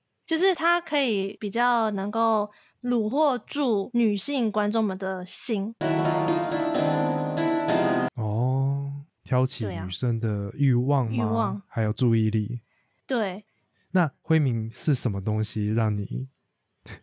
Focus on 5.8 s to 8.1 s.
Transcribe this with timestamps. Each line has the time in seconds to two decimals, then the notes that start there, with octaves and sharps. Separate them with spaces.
5.81 D#3 F#3 A3 E4 F#4
5.99 E4
6.05 D#4 F4
6.28 D#4 F4
6.51 D4 E4
6.75 D#3 G#3 B3 C4 D4
7.37 D4 E4
7.68 C3 F3 G#3 B3 D#4 F4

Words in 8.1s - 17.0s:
哦，挑起女生的欲望吗？欲望还有注意力。对，那辉明是什么东西让你